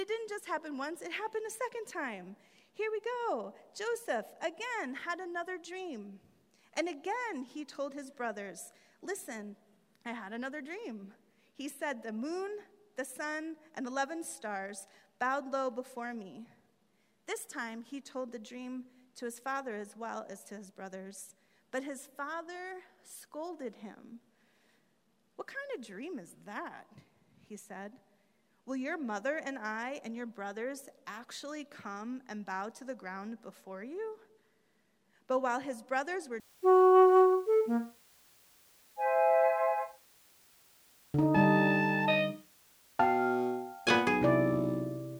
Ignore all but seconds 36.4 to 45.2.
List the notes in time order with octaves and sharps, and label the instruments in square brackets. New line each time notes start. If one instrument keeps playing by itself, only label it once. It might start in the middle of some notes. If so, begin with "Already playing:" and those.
[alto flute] F#4
A4
A#3
[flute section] C5 E5 G#5
[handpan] D3 D#4
[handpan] D3 G3 D#4 [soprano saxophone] A5
[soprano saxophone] D#5
[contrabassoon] B2 [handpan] F5 [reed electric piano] G5 A5 F6
[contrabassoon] A#2 [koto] B3 F#5 G#5
[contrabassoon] B1 [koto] G#4
[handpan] C3 E4 D5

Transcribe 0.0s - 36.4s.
it didn't just happen once, it happened a second time. Here we go. Joseph, again, had another dream. And again, he told his brothers, Listen, I had another dream. He said, The moon, the sun, and 11 stars bowed low before me. This time, he told the dream to his father as well as to his brothers. But his father scolded him. What kind of dream is that? He said. Will your mother and I and your brothers actually come and bow to the ground before you? But while his brothers were